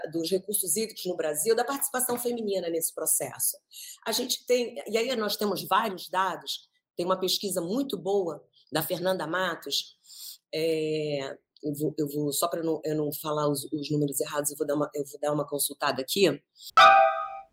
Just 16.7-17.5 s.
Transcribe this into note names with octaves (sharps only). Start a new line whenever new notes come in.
E5 F#5 G5 D6 D#6